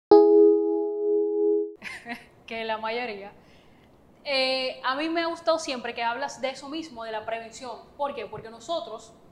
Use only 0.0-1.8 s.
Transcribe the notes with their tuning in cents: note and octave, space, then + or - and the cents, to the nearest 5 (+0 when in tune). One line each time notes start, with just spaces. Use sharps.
E4 +0 G#4 +0